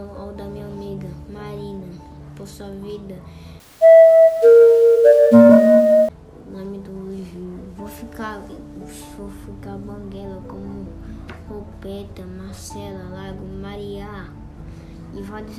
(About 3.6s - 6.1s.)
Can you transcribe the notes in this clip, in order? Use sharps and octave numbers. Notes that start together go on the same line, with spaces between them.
E5
A#4
D5
A#3
D#5